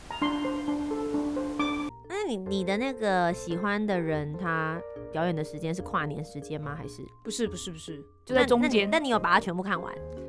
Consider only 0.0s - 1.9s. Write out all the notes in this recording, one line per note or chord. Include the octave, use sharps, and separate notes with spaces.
A#5
D4 C6
C5
D4
A4
D4
C5
D4 D6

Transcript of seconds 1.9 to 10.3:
那你你的那个喜欢的人，他表演的时间是跨年时间吗？还是不是不是不是，就在中间，但你有把它全部看完？